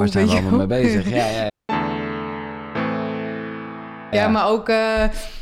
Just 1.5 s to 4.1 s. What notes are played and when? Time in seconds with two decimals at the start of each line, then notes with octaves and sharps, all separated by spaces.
1.69 E2 D3 A3 A5
2.75 A2 E3 A3 C4